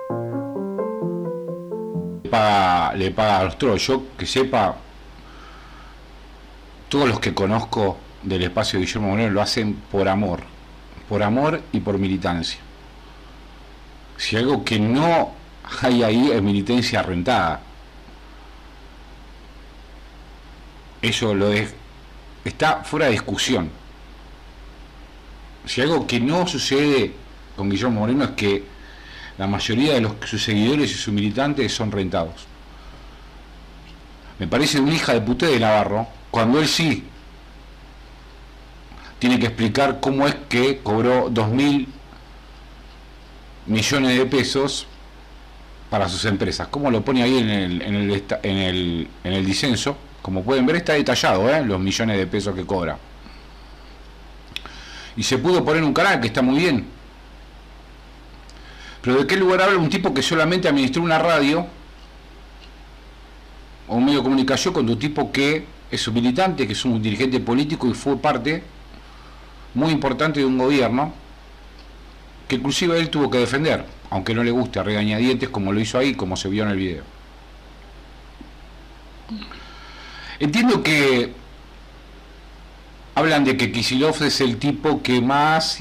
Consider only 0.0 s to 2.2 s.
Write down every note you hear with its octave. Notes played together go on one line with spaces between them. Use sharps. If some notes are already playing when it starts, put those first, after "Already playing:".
Already playing: C5
A#2
C#4
G3
A3 C5
F3 C5
F3 B4
F3 C5
A3
F2